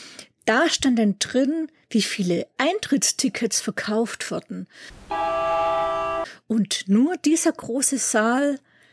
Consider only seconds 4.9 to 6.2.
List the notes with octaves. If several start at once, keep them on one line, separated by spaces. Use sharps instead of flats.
E4 G4 G#5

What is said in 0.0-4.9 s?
da stand dann drin, wie viele Eintrittstickets verkauft wurden.